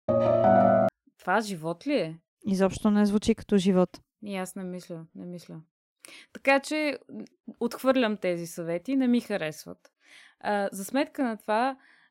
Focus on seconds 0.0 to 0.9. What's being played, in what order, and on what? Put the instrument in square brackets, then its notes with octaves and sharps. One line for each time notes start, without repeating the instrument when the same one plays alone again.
[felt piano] A#2 C#5 D#5
D5 E5
G3 B3 E5 F#5
F5
E5 F#5